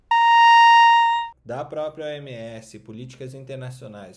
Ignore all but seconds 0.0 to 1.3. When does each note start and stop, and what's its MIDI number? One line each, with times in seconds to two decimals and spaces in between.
0.12 1.28 82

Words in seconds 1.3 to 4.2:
da própria OMS, políticas internacionais,